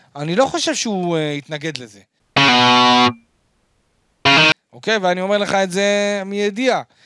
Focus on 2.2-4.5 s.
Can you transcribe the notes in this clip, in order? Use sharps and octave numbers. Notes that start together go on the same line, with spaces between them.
C#3
B2
C#3
D#3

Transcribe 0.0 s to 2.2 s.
אני לא חושב שהוא uh, יתנגד לזה,